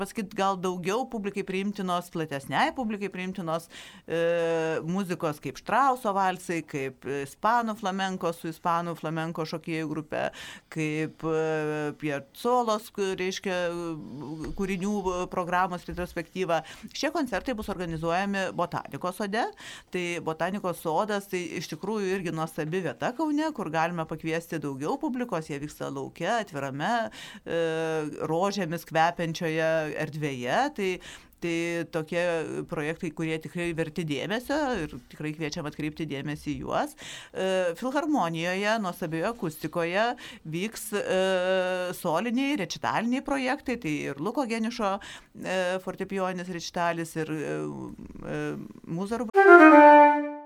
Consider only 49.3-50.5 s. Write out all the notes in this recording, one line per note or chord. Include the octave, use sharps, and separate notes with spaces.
G4
F4
D#4
D4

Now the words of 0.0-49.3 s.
pasakyti, gal daugiau publikai priimtinos, platesniai publikai priimtinos muzikos kaip Štrauso valsai, kaip ispanų flamenko su ispanų flamenko šokėjų grupe, kaip e, Piazzolos, reiškia, kūrinių programos retrospektyva. Šie koncertai bus organizuojami Botanikos sode. Tai Botanikos sodas tai iš tikrųjų irgi nuostabi vieta Kaune, kur galime pakviesti daugiau publikos. Jie vyksta laukia, atvirame, e, rožėmis kvepiančioje erdvėje. Tai Tai tokie projektai, kurie tikrai verti dėmesio ir tikrai kviečiam atkreipti dėmesį juos. E, Filharmonijoje, nuostabioje akustikoje vyks e, soliniai, rečitaliniai projektai, tai ir Luko Genišo e, fortepijonis rečitalis ir Mūzarų